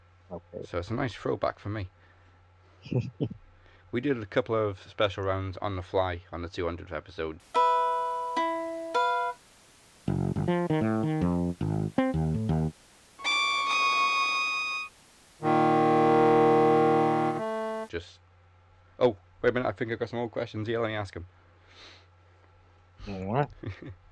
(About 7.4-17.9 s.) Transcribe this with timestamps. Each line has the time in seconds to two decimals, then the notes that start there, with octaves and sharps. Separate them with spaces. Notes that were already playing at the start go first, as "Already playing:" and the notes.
7.54 B4 E5
8.37 E4
8.94 B4 F5
10.08 F#1
10.36 G1
10.48 F3
10.70 D#3
10.81 A2
11.03 D#3
11.21 F2
11.61 G#1
11.98 C4
12.14 D#2
12.34 A2
12.49 D#2
13.25 C#6 D6
13.68 D#6
15.42 A#2 D#3
17.37 A3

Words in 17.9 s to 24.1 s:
Just oh, wait a minute! I think I've got some more questions. Yeah, let me ask them. What?